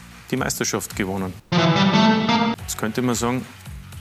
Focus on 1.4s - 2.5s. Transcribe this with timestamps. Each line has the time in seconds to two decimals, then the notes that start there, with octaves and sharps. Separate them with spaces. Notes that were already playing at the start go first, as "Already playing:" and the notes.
1.52 F3
1.58 E3
1.76 G3
1.94 A3
2.29 A#3